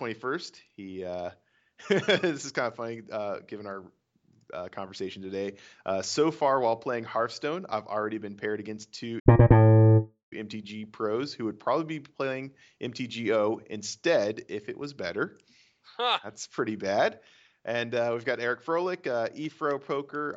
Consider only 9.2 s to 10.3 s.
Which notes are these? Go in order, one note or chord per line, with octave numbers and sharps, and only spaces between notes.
A#2
A#2
A2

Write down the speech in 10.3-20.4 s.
MTG pros who would probably be playing MTGO instead if it was better. Huh. That's pretty bad. And uh, we've got Eric Froehlich, uh, eFro Poker